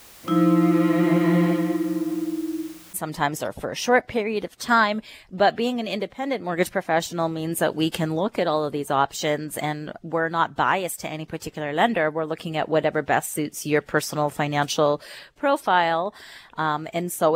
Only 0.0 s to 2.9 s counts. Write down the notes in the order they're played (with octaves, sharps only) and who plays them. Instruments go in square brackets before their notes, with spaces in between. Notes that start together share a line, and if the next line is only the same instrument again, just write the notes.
[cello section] F3 [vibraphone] D#4 E4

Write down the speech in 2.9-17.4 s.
Sometimes are for a short period of time, but being an independent mortgage professional means that we can look at all of these options and we're not biased to any particular lender. We're looking at whatever best suits your personal financial profile. Um, and so